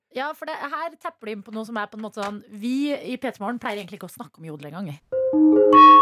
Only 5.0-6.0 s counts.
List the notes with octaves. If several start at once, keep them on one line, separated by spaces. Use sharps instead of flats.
C5
D#4
G#4 C5
D#4 C#6